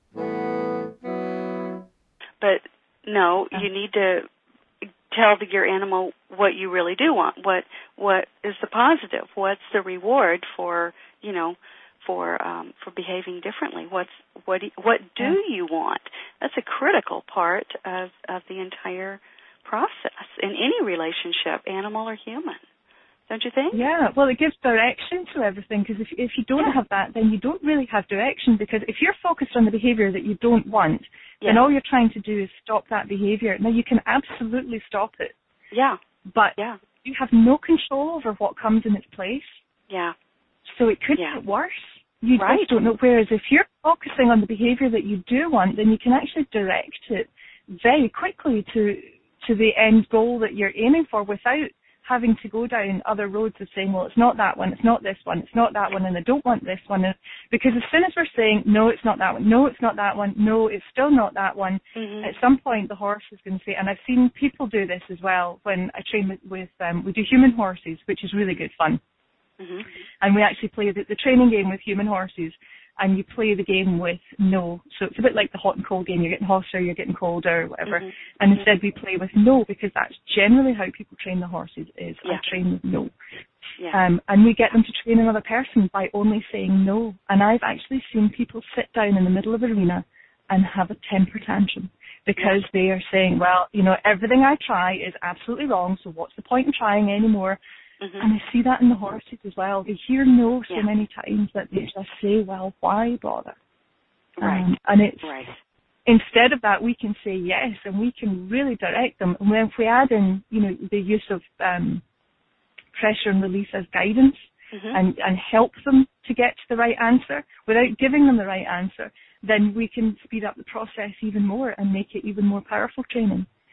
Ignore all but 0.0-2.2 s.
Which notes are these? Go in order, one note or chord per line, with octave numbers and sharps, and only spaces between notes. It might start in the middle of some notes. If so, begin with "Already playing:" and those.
A2 E3 G3 B3
F#3 B3 E4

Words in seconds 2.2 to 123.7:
But no you need to tell the, your animal what you really do want. What what is the positive? What's the reward for you know for um for behaving differently what's what do, what do you want that's a critical part of of the entire process in any relationship animal or human don't you think? Yeah, well, it gives direction to everything because if if you don't yeah. have that, then you don't really have direction because if you're focused on the behaviour that you don't want, yeah. then all you're trying to do is stop that behaviour. Now you can absolutely stop it. Yeah. But yeah. you have no control over what comes in its place. Yeah. So it could yeah. get worse. You right. just don't know. Whereas if you're focusing on the behaviour that you do want, then you can actually direct it very quickly to to the end goal that you're aiming for without having to go down other roads of saying, well, it's not that one, it's not this one, it's not that one, and I don't want this one. Because as soon as we're saying, no, it's not that one, no, it's not that one, no, it's still not that one, mm-hmm. at some point the horse is going to say, and I've seen people do this as well when I train with, with um, we do human horses, which is really good fun. Mm-hmm. And we actually play the, the training game with human horses and you play the game with no. So it's a bit like the hot and cold game. You're getting hotter, you're getting colder, whatever. Mm-hmm. And mm-hmm. instead we play with no because that's generally how people train the horses is yeah. I train with no. Yeah. Um, and we get them to train another person by only saying no. And I've actually seen people sit down in the middle of an arena and have a temper tantrum because yeah. they are saying, well, you know, everything I try is absolutely wrong, so what's the point in trying anymore? Mm-hmm. And I see that in the horses as well. They hear no so yeah. many times that they just say, well, why bother? Right. Um, and it's, right. instead of that, we can say yes and we can really direct them. And if we add in, you know, the use of um, pressure and release as guidance mm-hmm. and, and help them to get to the right answer without giving them the right answer, then we can speed up the process even more and make it even more powerful training.